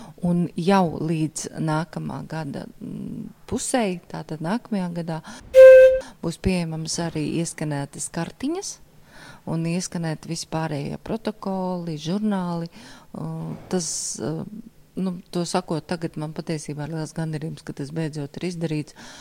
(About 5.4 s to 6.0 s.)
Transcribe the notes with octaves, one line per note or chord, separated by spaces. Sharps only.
C5